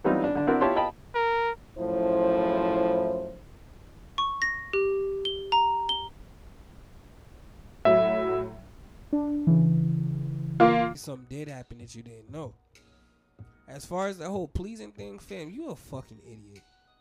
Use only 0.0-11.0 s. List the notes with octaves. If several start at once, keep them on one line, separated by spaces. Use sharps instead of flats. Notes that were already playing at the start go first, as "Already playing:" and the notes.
E3 F#3 G3 C4 D#4 F4
D4
D3 D4
C4 D4 E4 F#4 A#4 D5
E4 F4 G4 C#5 A5 C6
D#5 F5 G5 A5 B5
A#4
F#2 A2 F3 E4 C5
C#6
A#6
G4
G7
A#5
G7
A2 F#3 E5
D4
C#3 E3
A#3 F4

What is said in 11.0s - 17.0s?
something did happen that you didn't know. As far as the whole pleasing thing, fam, you a fucking idiot.